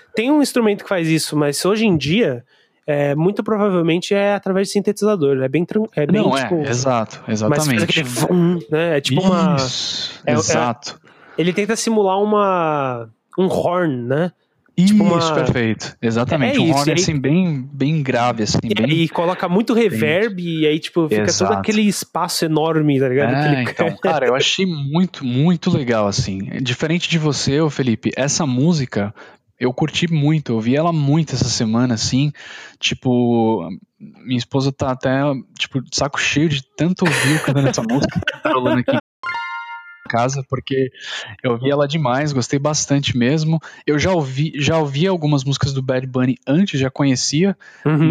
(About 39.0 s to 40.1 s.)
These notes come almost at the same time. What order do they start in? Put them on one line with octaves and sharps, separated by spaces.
C6 F6 C7 A6 A#5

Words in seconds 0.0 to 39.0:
Tem um instrumento que faz isso, mas hoje em dia. É, muito provavelmente é através de sintetizador. É bem, é bem Não, tipo. é, exato, mas exatamente. aquele vum, né? É tipo uma. Isso, é- é- exato. Ele tenta simular uma. um horn, né? Isso, tipo uma- perfeito. Exatamente. É um horn e aí- assim, bem, bem grave, assim, E bem. aí coloca muito reverb e aí, tipo, fica todo Exato. aquele espaço enorme, tá ligado? É, Aquele- então, cara, eu achei muito, muito legal, assim. Diferente de você, ô Felipe, essa música eu curti muito, eu ouvi ela muito essa semana, assim. Tipo, minha esposa tá até, tipo, de saco cheio de tanto ouvir cantando essa música que tá rolando aqui em